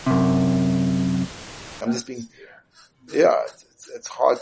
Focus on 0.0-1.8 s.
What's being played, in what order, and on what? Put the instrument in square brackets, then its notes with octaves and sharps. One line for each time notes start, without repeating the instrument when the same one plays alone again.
[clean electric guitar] F#2 C3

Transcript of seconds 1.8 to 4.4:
I'm just being, yeah, it's, it's, it's hard